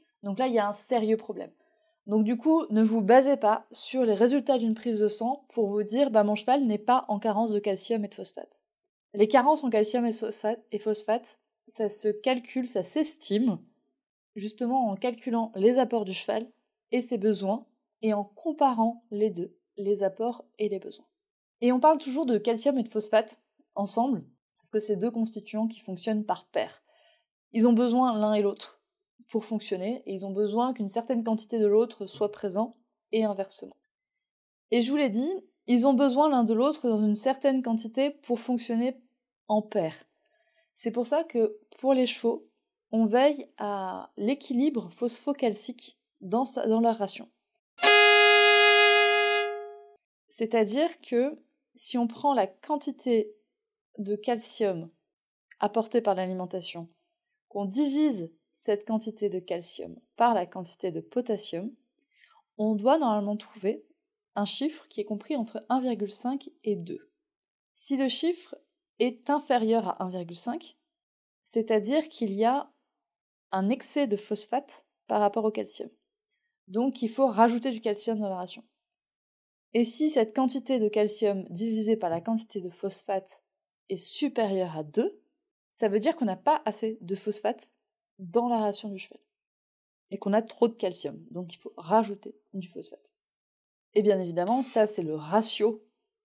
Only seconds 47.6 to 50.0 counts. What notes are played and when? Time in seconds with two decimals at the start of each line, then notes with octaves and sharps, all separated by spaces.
47.80 G#4 F5